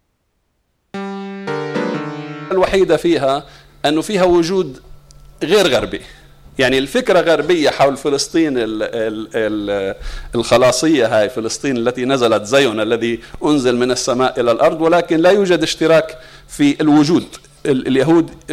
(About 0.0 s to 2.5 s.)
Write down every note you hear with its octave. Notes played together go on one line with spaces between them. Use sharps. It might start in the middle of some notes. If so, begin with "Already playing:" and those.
G3
D3 G4 A#4
F3 F#3 G#3 A#3 D4 B4
D3 D#3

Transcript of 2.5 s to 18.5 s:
الوحيدة فيها أنه فيها وجود غير غربي. يعني الفكرة غربية حول فلسطين ال ال ال الخلاصية هاي فلسطين التي نزلت زيون الذي أنزل من السماء إلى الأرض ولكن لا يوجد اشتراك في الوجود. اليهود